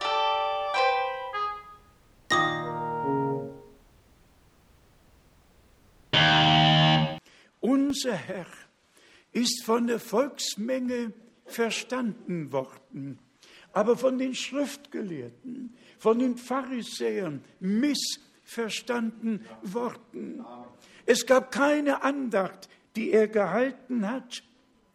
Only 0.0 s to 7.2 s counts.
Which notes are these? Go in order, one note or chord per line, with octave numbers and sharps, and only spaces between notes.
G4 A4 D5
B4 C5 G5 B5
G#4
A#2 D#3 A#3 D6 D#6 A#6
A#4
C#3
D#2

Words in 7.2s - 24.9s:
Unser Herr ist von der Volksmenge verstanden worden, aber von den Schriftgelehrten, von den Pharisäern missverstanden verstanden worden. Es gab keine Andacht, die er gehalten hat,